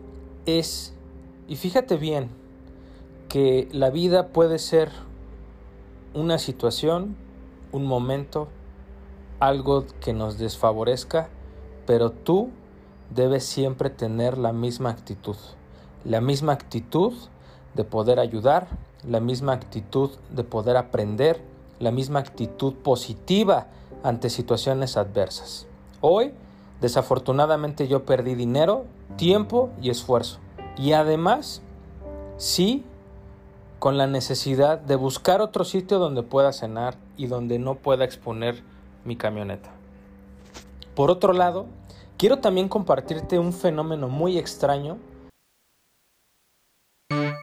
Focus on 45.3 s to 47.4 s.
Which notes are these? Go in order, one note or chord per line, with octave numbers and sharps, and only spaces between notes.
D3 D5 C#7